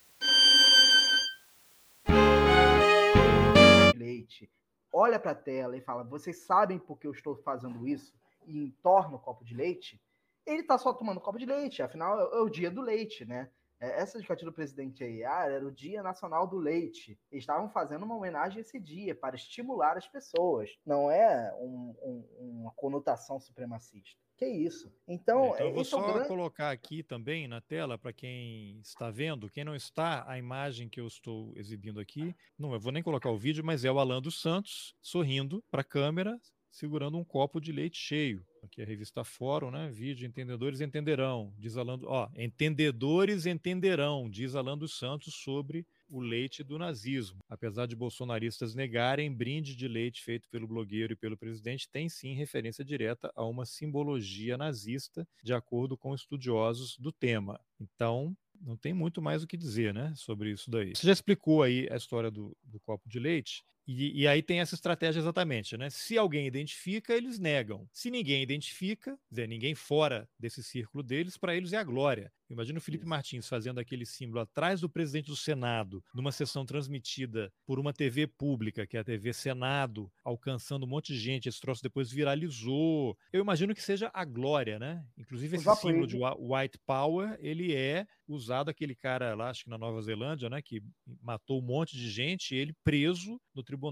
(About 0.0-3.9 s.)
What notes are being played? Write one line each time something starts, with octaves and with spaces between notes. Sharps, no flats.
G6
D2 A3 G#4 C5
F3 C4 F#5
D#5
F#1 E2 A3 C5
F#2 E3 A#3 C#4 D5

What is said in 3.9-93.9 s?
leite olha para a tela e fala: Vocês sabem por que eu estou fazendo isso? E entorna o copo de leite. Ele está só tomando copo de leite, afinal é, o dia do leite, né? É, essa indicativa do presidente ah, era o Dia Nacional do Leite. Eles estavam fazendo uma homenagem a esse dia para estimular as pessoas. Não é um, um, uma conotação supremacista. Que isso. Então, é, então eu vou é só grande... colocar aqui também na tela para quem está vendo, quem não está, a imagem que eu estou exibindo aqui. Não, eu vou nem colocar o vídeo, mas é o Alan dos Santos sorrindo para a câmera, segurando um copo de leite cheio. Aqui a revista Fórum, né? Vídeo Entendedores Entenderão, diz Alan, ó, Entendedores Entenderão, diz Santos sobre o leite do nazismo. Apesar de bolsonaristas negarem, brinde de leite feito pelo blogueiro e pelo presidente tem sim referência direta a uma simbologia nazista, de acordo com estudiosos do tema. Então, não tem muito mais o que dizer, né, sobre isso daí. Você já explicou aí a história do, do copo de leite, e, e, aí tem essa estratégia exatamente, né? Se alguém identifica, eles negam. Se ninguém identifica, dizer, ninguém fora desse círculo deles, para eles é a glória. Imagina o Felipe. Martins fazendo aquele símbolo atrás do presidente do Senado, numa sessão transmitida por uma TV pública, que é a TV Senado, alcançando um monte de gente. Esse troço depois viralizou. Eu imagino que seja a glória, né? Inclusive, esse símbolo de White Power, ele é usado aquele cara lá, acho que na Nova Zelândia, né? Que matou um monte de gente, ele preso no tribunal,